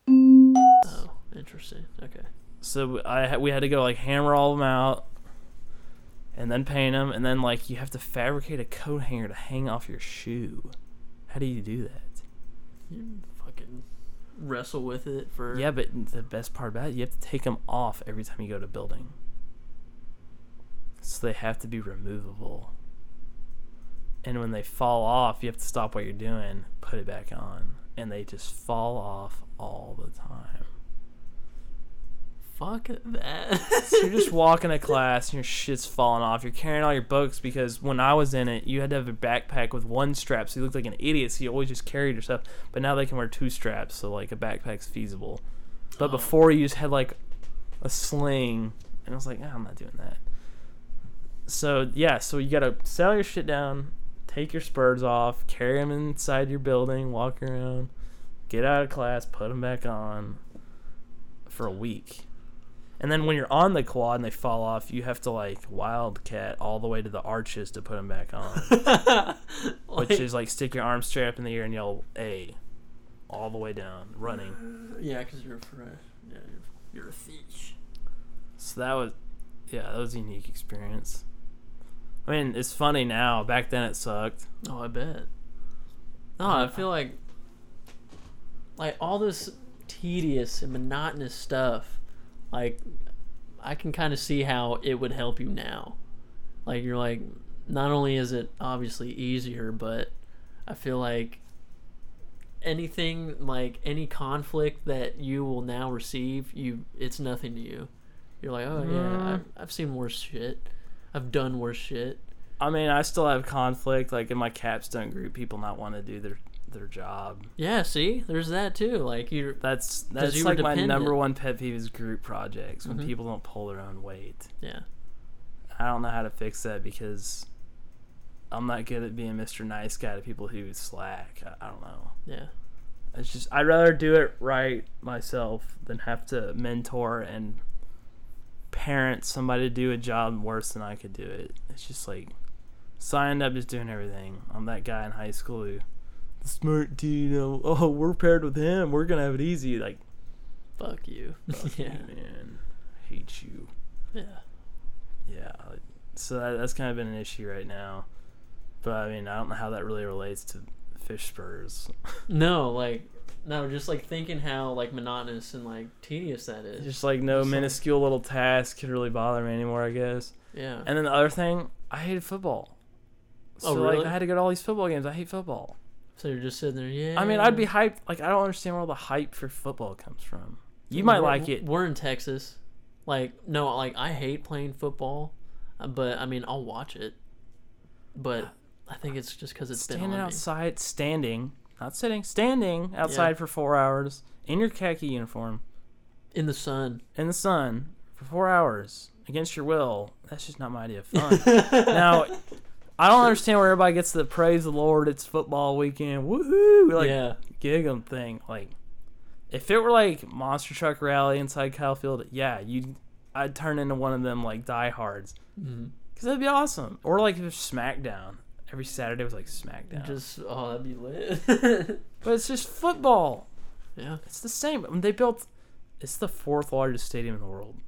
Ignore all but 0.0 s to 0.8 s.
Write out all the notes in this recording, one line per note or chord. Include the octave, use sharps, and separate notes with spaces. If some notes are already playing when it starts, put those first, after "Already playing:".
C4
F#5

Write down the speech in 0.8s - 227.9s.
Oh, interesting. Okay. So I we had to go like hammer all of them out, and then paint them, and then like you have to fabricate a coat hanger to hang off your shoe. How do you do that? You fucking wrestle with it for. Yeah, but the best part about it, you have to take them off every time you go to building. So they have to be removable. And when they fall off, you have to stop what you're doing, put it back on, and they just fall off all the time. Fuck that. So you're just walking to class and your shit's falling off. You're carrying all your books because when I was in it, you had to have a backpack with one strap, so you looked like an idiot. So you always just carried your stuff. But now they can wear two straps, so like a backpack's feasible. But Oh. before you just had like a sling, and I was like, ah, I'm not doing that. So yeah, so you gotta sell your shit down, take your spurs off, carry them inside your building, walk around, get out of class, put them back on for a week. And then when you're on the quad and they fall off, you have to like wildcat all the way to the arches to put them back on, Like- which is like stick your arm straight up in the air and yell A, all the way down, running. yeah, because you're fresh. Yeah, you're, you're a fish. So that was, yeah, that was a unique experience. I mean, it's funny now. Back then, it sucked. Oh, I bet. No, I feel like like all this tedious and monotonous stuff. Like I can kind of see how it would help you now. Like you're like not only is it obviously easier, but I feel like anything like any conflict that you will now receive, you it's nothing to you. You're like, oh yeah, Mm. I've, I've seen worse shit. I've done worse shit. I mean, I still have conflict. Like in my capstone group, people not want to do their their job. Yeah, see, there's that too. Like you're That's that's you like my number one pet peeve is group projects when Mhm. people don't pull their own weight. yeah. I don't know how to fix that because I'm not good at being Mr. Nice Guy to people who slack. I, I don't know. Yeah. It's just I'd rather do it right myself than have to mentor and parent somebody to do a job worse than I could do it. It's just like signed up just doing everything. I'm that guy in high school who the smart dude. Oh, oh, we're paired with him. We're gonna have it easy. Like, Fuck you. fuck you, yeah. man, I hate you. Yeah. Yeah. like, So that, that's kind of been an issue right now. But I mean, I don't know how that really relates to fish spurs. No, like no, just like thinking how like monotonous and like tedious that is. Just like no Just like- minuscule little task could really bother me anymore, I guess. yeah. And then the other thing, I hated football. So Oh, like? I had to go to all these football games. I hate football. so you're just sitting there, yeah. I mean, I'd be hyped. Like I don't understand where all the hype for football comes from. You might We're- like it. We're in Texas. Like no, like I hate playing football, uh, but I mean I'll watch it. But I think it's just because it's been Standing on outside, standing, not sitting, standing outside Yeah. for four hours in your khaki uniform me in the sun. in the sun for four hours against your will. That's just not my idea of fun. now, I don't understand where everybody gets the praise the Lord. It's football weekend. Woohoo! Like yeah, gig 'em thing. Like, if it were like monster truck rally inside Kyle Field, yeah, you, I'd turn into one of them like diehards hmm because that'd be awesome. Or like if SmackDown every Saturday was like SmackDown, just oh that'd be lit. but it's just football. yeah, It's the same. I mean, they built. It's the fourth largest stadium in the world.